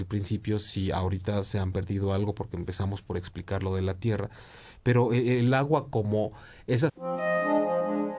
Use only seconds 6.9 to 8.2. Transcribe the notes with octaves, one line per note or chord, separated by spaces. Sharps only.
F3 C4
F3 D#5
G#3 D4
F3
G#3 D4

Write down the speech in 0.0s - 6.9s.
el principio si ahorita se han perdido algo porque empezamos por explicar lo de la tierra. Pero eh, el agua como esa